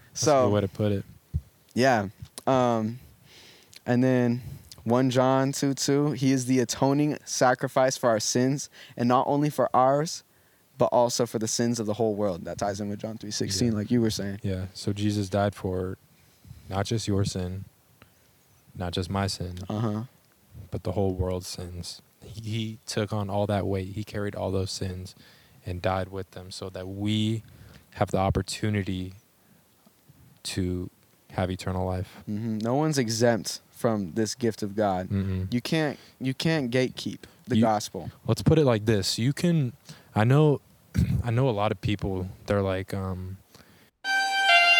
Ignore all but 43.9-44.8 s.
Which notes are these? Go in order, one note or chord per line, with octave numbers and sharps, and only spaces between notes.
G5
F5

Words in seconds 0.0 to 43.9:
That's a So good way to put it. yeah. Um, and then 1 John 2 2, he is the atoning sacrifice for our sins, and not only for ours, but also for the sins of the whole world. That ties in with John three sixteen, Yeah. like you were saying. Yeah. So Jesus died for not just your sin, not just my sin, Uh huh. But the whole world's sins. He, he took on all that weight. He carried all those sins and died with them so that we have the opportunity to have eternal life. hmm No one's exempt from this gift of God. Mm-mm. You can't you can't gatekeep the You- gospel. let's put it like this you can i know i know a lot of people they're like um